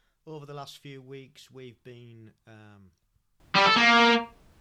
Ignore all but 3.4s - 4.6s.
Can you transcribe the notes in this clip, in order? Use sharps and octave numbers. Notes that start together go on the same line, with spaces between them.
G3
A4
A#3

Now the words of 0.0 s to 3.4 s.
Over the last few weeks, we've been um,